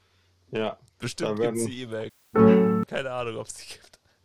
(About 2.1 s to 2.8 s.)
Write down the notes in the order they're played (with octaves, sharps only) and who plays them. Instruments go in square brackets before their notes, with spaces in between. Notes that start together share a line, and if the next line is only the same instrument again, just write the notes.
[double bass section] A2 F#3 C#4 [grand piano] A4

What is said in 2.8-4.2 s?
Keine Ahnung, ob es die gibt.